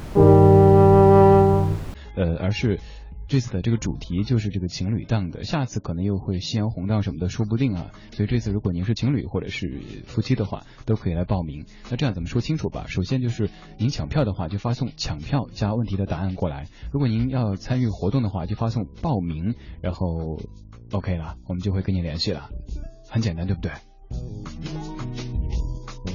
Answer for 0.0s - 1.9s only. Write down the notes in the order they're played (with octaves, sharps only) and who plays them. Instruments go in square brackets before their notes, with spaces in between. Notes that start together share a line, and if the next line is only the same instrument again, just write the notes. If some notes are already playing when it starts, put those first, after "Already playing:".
[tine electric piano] G2 D#3 [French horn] G3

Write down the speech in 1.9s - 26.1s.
呃，而是。这次的这个主题就是这个情侣档的，下次可能又会夕阳红档什么的，说不定啊。所以这次如果您是情侣或者是夫妻的话，都可以来报名。那这样咱们说清楚吧。首先就是您抢票的话，就发送抢票加问题的答案过来；如果您要参与活动的话，就发送报名，然后 OK 了，我们就会跟你联系了。很简单，对不对？